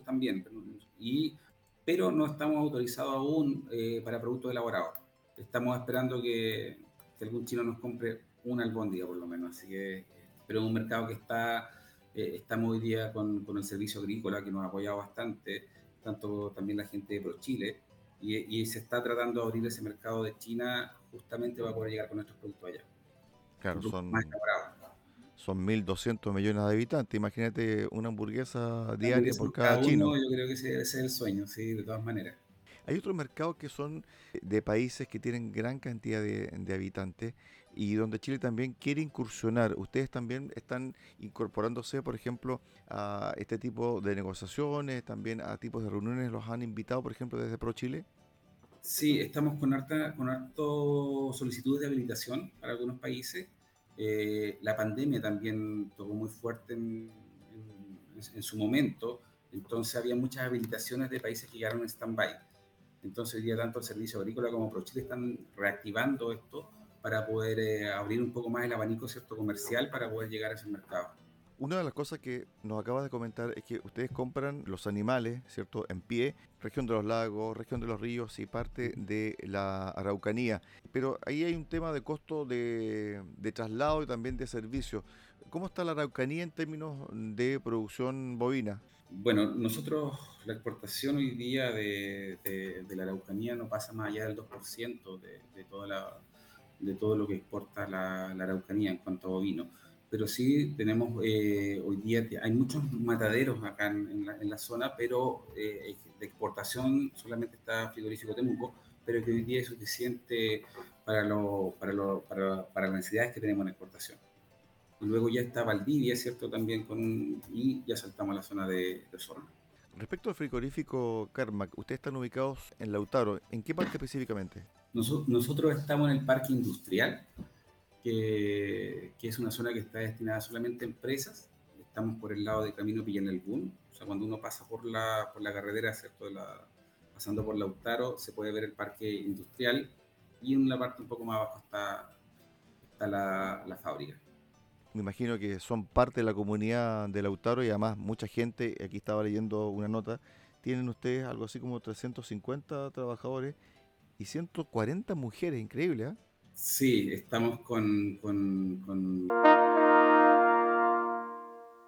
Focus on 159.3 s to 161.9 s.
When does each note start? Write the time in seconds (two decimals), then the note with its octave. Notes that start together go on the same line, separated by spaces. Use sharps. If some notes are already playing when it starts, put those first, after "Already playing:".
Already playing: A#3 F4 A#4 F5
159.44 D#4
159.76 D#4